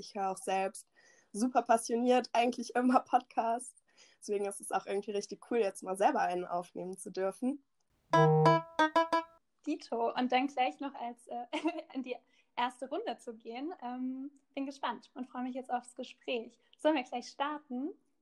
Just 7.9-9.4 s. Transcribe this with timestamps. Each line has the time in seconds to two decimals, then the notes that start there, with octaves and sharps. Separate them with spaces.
8.13 D#3 E4
8.45 E4
8.79 D#4
8.96 E4
9.13 E4